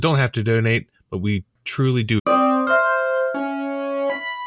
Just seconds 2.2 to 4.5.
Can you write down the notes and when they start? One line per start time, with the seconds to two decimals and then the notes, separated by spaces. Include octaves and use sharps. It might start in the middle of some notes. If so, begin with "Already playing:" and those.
2.26 C4 D5 D#6
2.67 C5 E5 F6
3.34 C#4
4.10 B5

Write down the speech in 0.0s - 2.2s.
don't have to donate, but we truly do